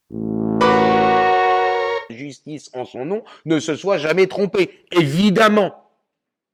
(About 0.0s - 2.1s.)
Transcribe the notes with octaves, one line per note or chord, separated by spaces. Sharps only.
A1
F#4 A#4 B4 C#5 B5 D6